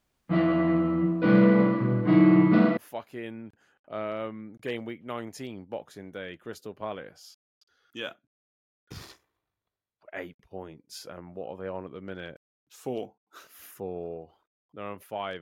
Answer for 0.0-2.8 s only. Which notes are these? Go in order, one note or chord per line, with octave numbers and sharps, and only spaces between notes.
E2 F3 E4 E5
C3 G3 A3 D4 E4 B4
B2
D3 F#3 D#4 E4
G3 A3 B3 D4 E5